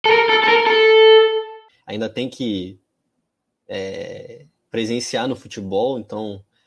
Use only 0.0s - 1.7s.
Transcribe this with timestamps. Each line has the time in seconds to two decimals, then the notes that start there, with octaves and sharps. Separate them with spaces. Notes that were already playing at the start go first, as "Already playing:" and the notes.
0.06 A4
0.11 A#4
0.29 A4
0.44 A4
0.49 A#4
0.67 A4